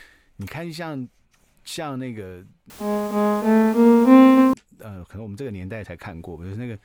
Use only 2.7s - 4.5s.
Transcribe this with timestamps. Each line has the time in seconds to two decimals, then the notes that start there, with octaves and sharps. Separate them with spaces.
2.81 G#3
3.12 G#3
3.44 A3
3.75 A#3
4.06 C4